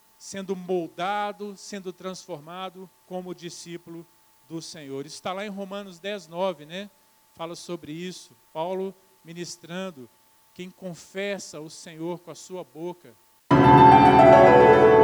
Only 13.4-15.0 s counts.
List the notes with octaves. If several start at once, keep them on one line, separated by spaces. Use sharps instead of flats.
E1 D2 C#3 B5
A5
A5
G5
F#5
E5
C#5
B4
A4
A4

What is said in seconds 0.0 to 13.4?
sendo moldado, sendo transformado como discípulo do Senhor. Está lá em Romanos 10, 9, né? Fala sobre isso. Paulo ministrando quem confessa o Senhor com a sua boca,